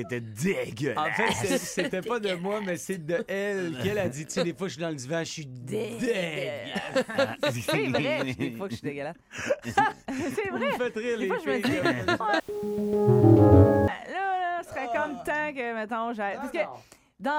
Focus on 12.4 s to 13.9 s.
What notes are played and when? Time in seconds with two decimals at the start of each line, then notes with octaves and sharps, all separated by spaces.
12.49 G#4
12.63 G#3
12.78 G#3
12.93 G#4
13.07 B2 G#3
13.22 A2 D4
13.37 G#2 G#4
13.51 F#2 C#5
13.66 G#3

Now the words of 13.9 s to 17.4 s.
là, ce serait comme temps que, mettons, j'aille. Parce que dans